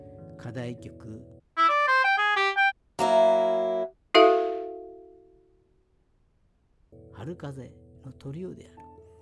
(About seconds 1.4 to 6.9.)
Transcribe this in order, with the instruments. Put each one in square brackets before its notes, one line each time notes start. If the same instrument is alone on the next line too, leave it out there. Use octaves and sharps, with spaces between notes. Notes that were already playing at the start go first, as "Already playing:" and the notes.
[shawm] E4
D5
C5
G5
G#4
G4
G5
[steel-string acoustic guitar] F#3 A#3 E4
[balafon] E4 F#4 A4 E5 F5